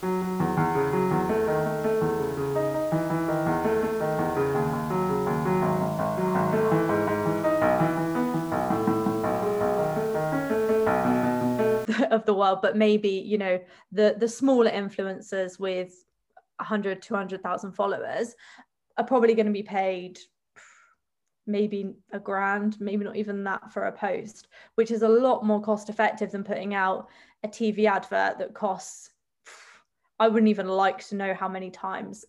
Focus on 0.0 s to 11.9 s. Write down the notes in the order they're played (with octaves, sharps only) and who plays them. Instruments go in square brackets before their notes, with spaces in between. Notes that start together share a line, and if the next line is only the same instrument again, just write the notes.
[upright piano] F#3
F#3
E2
E2
C#3
F#3
E2
A3
D#3
A3
A3
E2
C#3
C#3
D#4
D#4
E3
E3
D#3
E2
A3
A3
D#3
E2
C#3
D#2
D#2
F#3
C#3
D#2
F#3
G#1
G#1
G#1
F#3
G#1
A3
E3
G#2
G#2
E3
D#4
B1
E3
E3
B3
E3
B1
A2
A2
A2
B1
G#3
B1
D#3
A3
D#3
C#4
A3
A3
B1
B2
B2
B2
A3